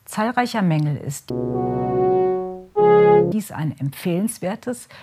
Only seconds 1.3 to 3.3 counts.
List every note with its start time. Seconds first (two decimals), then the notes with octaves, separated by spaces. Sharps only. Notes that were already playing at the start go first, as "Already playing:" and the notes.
Already playing: C#2 B2
1.52 F#3 F#4
2.77 C#2 C#3 F3 G#3 G#4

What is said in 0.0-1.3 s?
zahlreicher Mängel ist